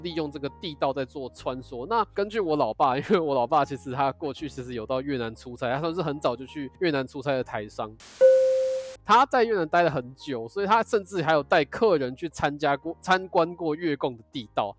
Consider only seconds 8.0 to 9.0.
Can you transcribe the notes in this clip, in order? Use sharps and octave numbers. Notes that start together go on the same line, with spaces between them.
C5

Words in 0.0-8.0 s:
利用这个地道在做穿梭。那根据我老爸，因为我老爸其实他过去其实有到越南出差，他算是很早就去越南出差的台商。